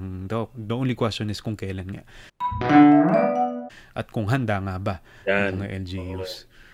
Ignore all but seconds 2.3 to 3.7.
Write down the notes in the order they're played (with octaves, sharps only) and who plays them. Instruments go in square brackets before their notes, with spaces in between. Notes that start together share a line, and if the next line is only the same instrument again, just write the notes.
[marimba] B5
[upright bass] A2
B2
[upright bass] D3 [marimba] F#5
[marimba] E5
E5
[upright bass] B3 [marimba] D5
[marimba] F#5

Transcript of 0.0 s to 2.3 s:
Ang, the, the only question is kung kailan nga.